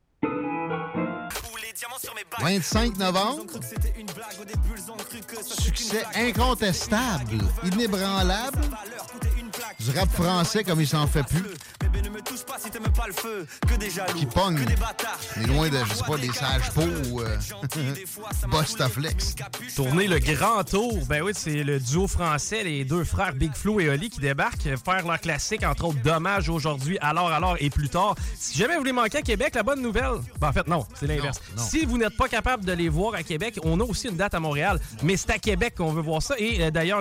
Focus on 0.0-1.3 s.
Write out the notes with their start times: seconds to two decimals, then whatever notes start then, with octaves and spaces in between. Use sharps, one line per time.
0.23 D4 A4 B4 D#6
0.43 E3 E4 G#5
0.70 A#4 B4 G5 C#6
0.95 F3 A#3 D#4 E4 C5
1.06 F5